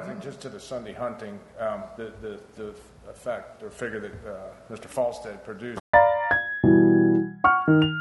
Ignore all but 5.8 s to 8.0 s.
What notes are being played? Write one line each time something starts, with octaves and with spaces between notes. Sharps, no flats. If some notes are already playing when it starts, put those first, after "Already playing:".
D5 F5 A#5 B5 A6
G#6
B2 E3 G3
F#5 C#6 F6
D#3
F7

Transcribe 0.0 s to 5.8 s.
think just to the Sunday hunting, um, the, the, the effect or figure that uh, Mr. Falstad produced,